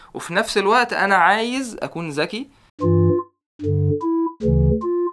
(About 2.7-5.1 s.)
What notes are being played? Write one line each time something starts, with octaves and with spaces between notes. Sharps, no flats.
G2 E3 F4
G2 D3
E4
D2 C#3 E3
F4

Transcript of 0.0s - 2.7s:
وفي نفس الوقت أنا عايز اكون ذكي